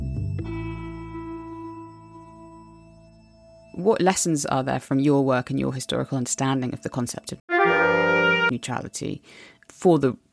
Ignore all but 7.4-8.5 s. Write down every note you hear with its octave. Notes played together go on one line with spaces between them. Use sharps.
F4
G4
G2 F3 A#4